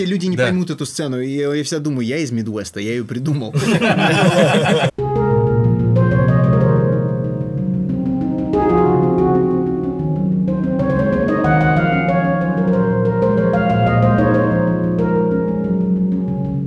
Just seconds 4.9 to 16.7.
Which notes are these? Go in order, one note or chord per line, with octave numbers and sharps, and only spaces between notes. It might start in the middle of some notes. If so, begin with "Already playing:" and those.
C3 G#4
G#3 A#4
A#2
A#2
F3
A#2
F3 C5
C3 C#5
F3 D#5
G#3 C#5
A#4
D#3 C5
A#3
D#4
A#3
D#4
C#3
F#3
C#3
C4
C4
D#4
D#4
D#4 G#4
F#4
F3 F4
F#4
C#3
C4
C#3 F#4
C4
C4
D#4
C#4
D#3
F#3
F#3
D#4 C5
C4
C#3 C#5
C5
G#3 C#5
A#3 C#5
D#4 D#5
D#3 F#5
D#3 F#5
F3 F5
C#4
F3 C#5
C#4
F#3 C5
F#3 A#4
A#4
A#2 C5
A#2
F3 A#4
G#3 C5
F3 C#5
G#3 F5
A#2 F5
A#2 D#5
G#3 C5
D#4 C#5
D#4 C5
F3
F3
F3
G#3 A#4
G#3
C#4
G#3
F#3
F#3
F#3
C#4
C#3
C#3